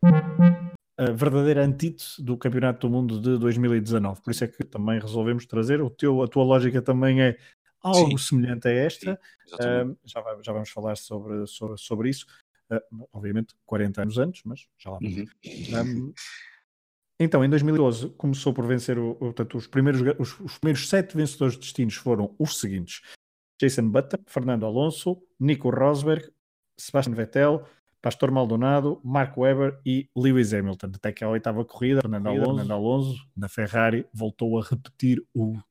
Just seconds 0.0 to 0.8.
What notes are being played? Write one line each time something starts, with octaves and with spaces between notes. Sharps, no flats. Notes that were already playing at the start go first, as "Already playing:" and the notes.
F3
D#3
F3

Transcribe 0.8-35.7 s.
a verdadeira antítese do Campeonato do Mundo de 2019. Por isso é que também resolvemos trazer. O teu, a tua lógica também é algo Sim. semelhante a esta. Sim, já, vai, já, vamos falar sobre, sobre, sobre isso. Uh, obviamente 40 anos antes, mas já lá vamos. Uhum. Um, então, em 2012, começou por vencer o, o portanto, os primeiros, os, os, primeiros sete vencedores de destinos foram os seguintes: Jason Button, Fernando Alonso, Nico Rosberg, Sebastian Vettel, Pastor Maldonado, Mark Webber e Lewis Hamilton. Até que a oitava corrida, Fernando Alonso, Fernando Alonso na Ferrari, voltou a repetir o